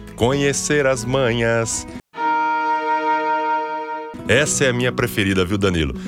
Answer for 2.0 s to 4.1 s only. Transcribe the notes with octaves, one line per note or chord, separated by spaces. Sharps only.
D#4 A#4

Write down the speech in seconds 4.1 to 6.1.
Essa é a minha preferida, viu, Danilo?